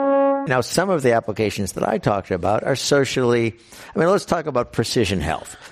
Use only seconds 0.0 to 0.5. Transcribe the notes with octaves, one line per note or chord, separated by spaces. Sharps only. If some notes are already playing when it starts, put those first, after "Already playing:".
Already playing: C#4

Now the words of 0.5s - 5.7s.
Now, some of the applications that I talked about are socially. I mean, let's talk about precision health.